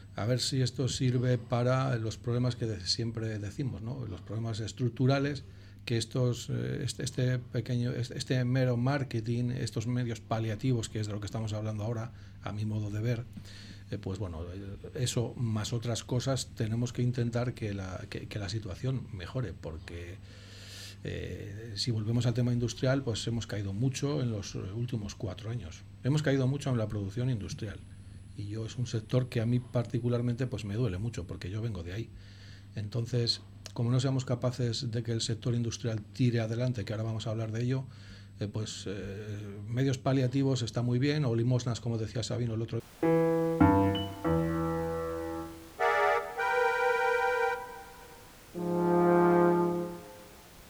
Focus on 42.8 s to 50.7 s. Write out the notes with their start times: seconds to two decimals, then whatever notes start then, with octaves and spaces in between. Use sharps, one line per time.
43.03 E3
43.60 G2
43.95 F#7
44.25 E2
45.80 G#4 A#4 D5 E5 F#5
46.38 A#4 B4 G5
48.54 G#2 F3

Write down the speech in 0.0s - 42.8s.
a ver si esto sirve para los problemas que siempre decimos, ¿no? Los problemas estructurales que estos este, este, pequeño este, este mero marketing, estos medios paliativos, que es de lo que estamos hablando ahora, a mi modo de ver, eh, pues bueno, eso más otras cosas tenemos que intentar que la, que, la situación mejore, porque eh, si volvemos al tema industrial, pues hemos caído mucho en los últimos cuatro años. Hemos caído mucho en la producción industrial. Y yo es un sector que a mí particularmente pues me duele mucho, porque yo vengo de ahí. Entonces, como no seamos capaces de que el sector industrial tire adelante, que ahora vamos a hablar de ello, eh, pues eh, medios paliativos está muy bien, o limosnas, como decía Sabino el otro